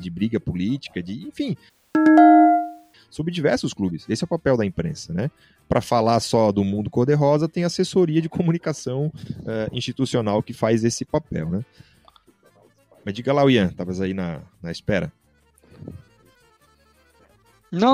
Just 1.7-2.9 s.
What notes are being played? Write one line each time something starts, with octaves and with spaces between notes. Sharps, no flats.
D#4
D#4
F5